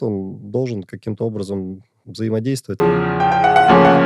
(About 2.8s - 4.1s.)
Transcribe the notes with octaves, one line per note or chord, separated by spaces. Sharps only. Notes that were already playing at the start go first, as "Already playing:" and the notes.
Already playing: E2 C#3 F3
G5
G5
F#5
F#5
D2 C#3 F3 A#3 C#4
F#5